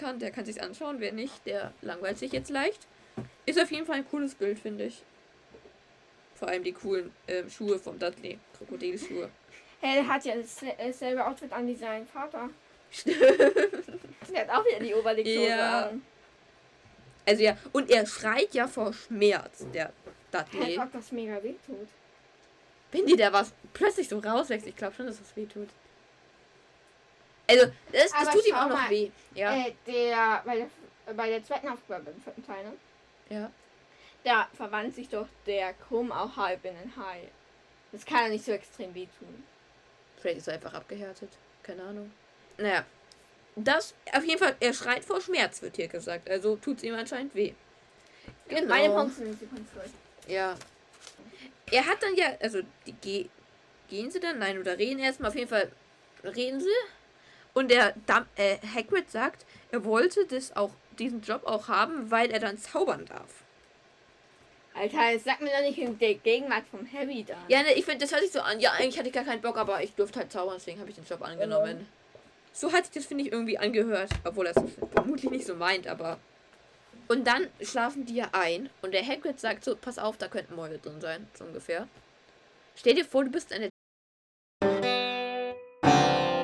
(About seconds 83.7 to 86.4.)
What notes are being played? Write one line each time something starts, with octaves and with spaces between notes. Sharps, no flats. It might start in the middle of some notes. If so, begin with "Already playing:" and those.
G#2 G3
B3
C#2 G2 D3 F3 C4